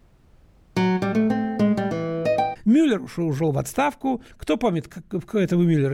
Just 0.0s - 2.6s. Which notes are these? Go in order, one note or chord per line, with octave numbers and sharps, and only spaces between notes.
F#3
G3
A3
C4
G#3
G3
E3
D#5
G5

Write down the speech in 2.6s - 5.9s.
Мюллер ушел, в отставку. Кто помнит как, этого Мюллера?